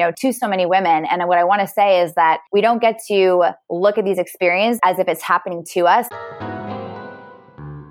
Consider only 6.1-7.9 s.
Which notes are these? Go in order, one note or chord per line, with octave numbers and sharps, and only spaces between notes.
G#4 A#4 D5 E5 A#5
G#2 B3 E4 F#4 F#5 A#5
F#3 G#3 A#3 C4 G4
B4
D2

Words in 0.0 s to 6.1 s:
know, to so many women. And what I want to say is that we don't get to look at these experiences as if it's happening to us.